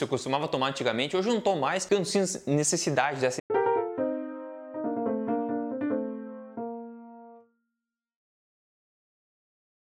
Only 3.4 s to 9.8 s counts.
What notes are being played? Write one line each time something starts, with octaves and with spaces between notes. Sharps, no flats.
A4
G4 A#4
A#4
F4 A4
C4 D#4
D#4
A#3 D4
A#3
A3 C4
A#3 D4
A#3 D4
C4
D4
A3 C4
A#3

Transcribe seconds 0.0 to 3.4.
Eu costumava tomar antigamente, hoje eu não tomo mais, porque eu não sinto necessidade dessa